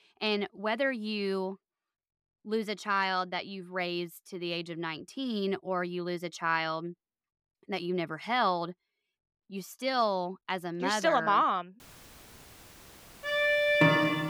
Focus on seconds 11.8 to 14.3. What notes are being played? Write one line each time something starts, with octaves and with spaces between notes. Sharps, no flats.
D5
D#3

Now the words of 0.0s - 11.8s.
And whether you lose a child that you've raised to the age of 19 or you lose a child that you never held, you still, as a You're still a mother, mom.